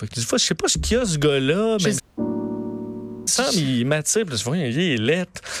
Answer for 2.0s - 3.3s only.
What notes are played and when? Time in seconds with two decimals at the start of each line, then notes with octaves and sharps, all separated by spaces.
2.17 A2 F#3 A#3 D4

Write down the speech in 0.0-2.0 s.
Des fois, je sais pas ce qu'il y a ce gars-là, Je mais il me